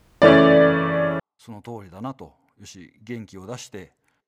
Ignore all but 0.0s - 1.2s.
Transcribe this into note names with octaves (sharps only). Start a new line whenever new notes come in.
C#3 E3 A3 C#4 D5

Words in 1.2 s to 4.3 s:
その通りだなとよし元気を出して